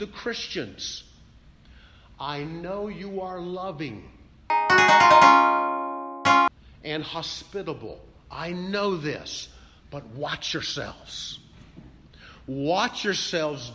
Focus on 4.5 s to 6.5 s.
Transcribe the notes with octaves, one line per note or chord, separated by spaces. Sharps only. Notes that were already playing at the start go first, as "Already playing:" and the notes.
Already playing: D#4 G#4
F#4
G#4
D#4 F#4
F4
D#4
C#4 F4
C#4 F4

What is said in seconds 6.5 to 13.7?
and hospitable. I know this, but watch yourselves. Watch yourselves.